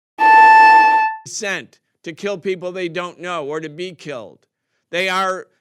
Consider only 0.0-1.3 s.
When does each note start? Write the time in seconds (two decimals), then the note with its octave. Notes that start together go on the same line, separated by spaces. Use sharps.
0.21 A5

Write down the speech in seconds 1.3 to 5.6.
sent, to kill people they don't know, or to be killed. They are,